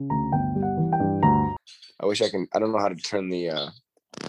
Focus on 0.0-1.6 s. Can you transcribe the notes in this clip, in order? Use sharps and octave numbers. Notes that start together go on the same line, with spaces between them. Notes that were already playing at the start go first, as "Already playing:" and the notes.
Already playing: C#3
D2 A#5
G1 G5
G3
F#5
E3
G5
G2
D2 A#5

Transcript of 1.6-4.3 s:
I wish I can. I don't know how to turn the. uh